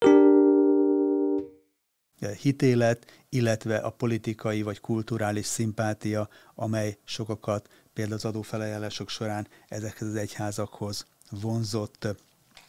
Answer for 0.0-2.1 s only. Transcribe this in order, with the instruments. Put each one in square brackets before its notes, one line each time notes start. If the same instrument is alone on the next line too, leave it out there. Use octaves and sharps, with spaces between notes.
[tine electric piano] D4 G4 A#4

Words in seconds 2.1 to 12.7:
hitélet, illetve a politikai vagy kulturális szimpátia, amely sokakat például az adófelajánlások során ezekhez az egyházakhoz vonzott.